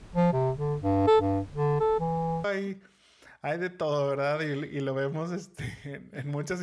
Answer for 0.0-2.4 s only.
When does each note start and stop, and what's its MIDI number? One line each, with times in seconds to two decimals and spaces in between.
0.15 0.30 53
0.33 0.51 48
0.57 0.76 50
0.81 1.04 43
1.07 1.18 69
1.20 1.40 43
1.53 1.78 50
1.80 2.00 69
2.00 2.41 52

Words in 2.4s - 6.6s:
hay, hay de todo, ¿verdad? Y, lo vemos este, en, muchas